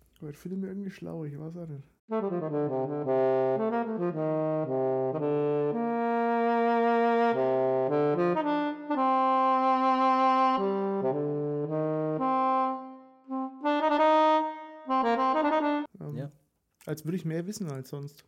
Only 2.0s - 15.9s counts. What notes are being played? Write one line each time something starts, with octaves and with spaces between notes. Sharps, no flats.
A3
G3
F3
D#3
D3
C3
D3
C3
A3
A#3
A3
F3
D#3
C3
D#3
D3
A#3
C3
D3
F3
D#4
D4
D4
C4
G3
C3
D3
D#3
C4
C4
D4
D#4
D4
D#4
C4
A#3
C4
D#4
D4
D#4
D4